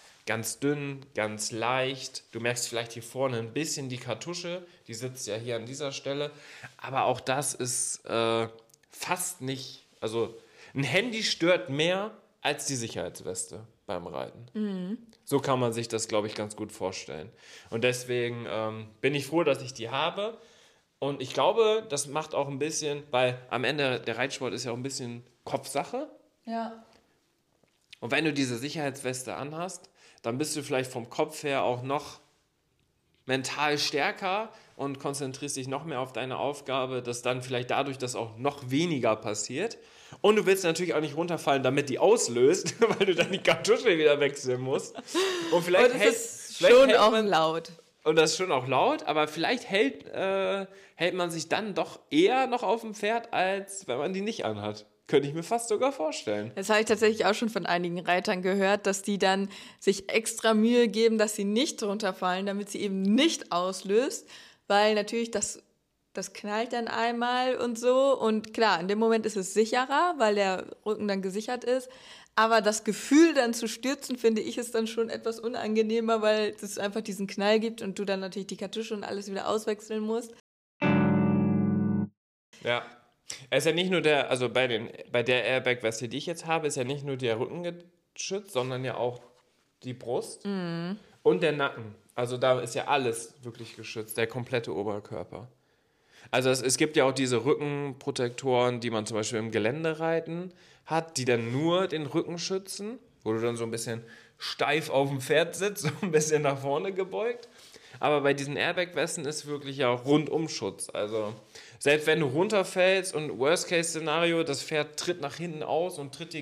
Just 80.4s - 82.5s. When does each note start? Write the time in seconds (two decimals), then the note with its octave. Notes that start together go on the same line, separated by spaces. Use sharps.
80.82 G#2 D3 F#3 D4